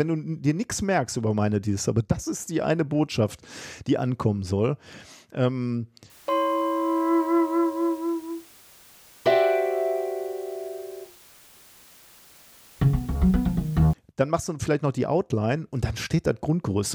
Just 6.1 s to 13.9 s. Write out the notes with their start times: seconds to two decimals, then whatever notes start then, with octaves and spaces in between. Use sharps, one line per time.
6.28 E4 C#5 C6
9.26 F#4 G4 C5 D5 E5 F#5
12.81 C#3
12.93 B3
13.09 C#2
13.22 F#3
13.34 B3
13.45 F3
13.57 D#3
13.77 D#2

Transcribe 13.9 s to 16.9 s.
dann machst du vielleicht noch die Outline und dann steht das Grundgerüst.